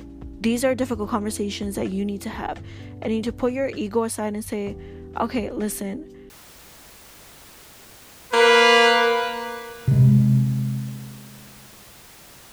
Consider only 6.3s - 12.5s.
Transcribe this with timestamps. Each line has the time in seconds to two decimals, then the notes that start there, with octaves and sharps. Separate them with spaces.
8.33 A#3 B4
9.88 C3 G#3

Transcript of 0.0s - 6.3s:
these are difficult conversations that you need to have. And you need to put your ego aside and say, okay, listen,